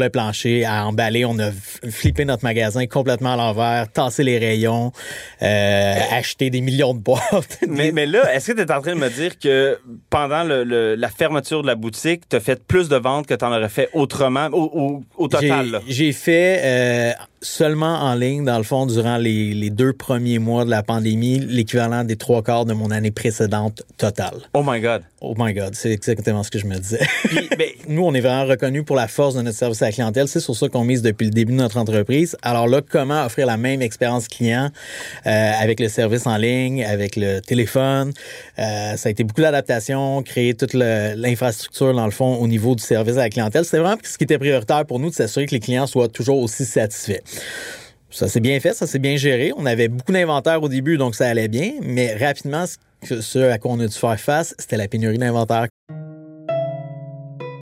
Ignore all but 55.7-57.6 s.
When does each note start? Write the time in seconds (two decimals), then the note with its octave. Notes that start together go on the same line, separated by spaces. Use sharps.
55.89 D#3
56.49 C#3 E5
57.40 B4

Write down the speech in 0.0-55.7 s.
le plancher à emballer. On a flippé notre magasin complètement à l'envers, tassé les rayons, euh, acheté des millions de boîtes. mais, mais là, est-ce que tu es en train de me dire que pendant le, la fermeture de la boutique, tu as fait plus de ventes que tu en aurais fait autrement au, au, total? J'ai fait... Seulement en ligne, dans le fond, durant les, les deux premiers mois de la pandémie, l'équivalent des trois quarts de mon année précédente totale. Oh my God. Oh my God, c'est exactement ce que je me disais. Puis, ben, nous, on est vraiment reconnus pour la force de notre service à la clientèle. C'est sur ça qu'on mise depuis le début de notre entreprise. Alors là, comment offrir la même expérience client euh, avec le service en ligne, avec le téléphone? Euh, ça a été beaucoup d'adaptation, créer toute l'infrastructure, dans le fond, au niveau du service à la clientèle. C'était vraiment ce qui était prioritaire pour nous de s'assurer que les clients soient toujours aussi satisfaits. Ça s'est bien fait, ça s'est bien géré. On avait beaucoup d'inventaire au début, donc ça allait bien. Mais rapidement, ce à quoi on a dû faire face, c'était la pénurie d'inventaire.